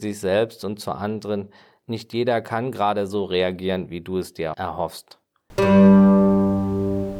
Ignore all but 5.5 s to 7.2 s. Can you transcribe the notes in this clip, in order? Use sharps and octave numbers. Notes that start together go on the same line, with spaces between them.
G2 G3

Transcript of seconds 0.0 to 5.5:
sich selbst und zu anderen, nicht jeder kann gerade so reagieren, wie du es dir erhoffst.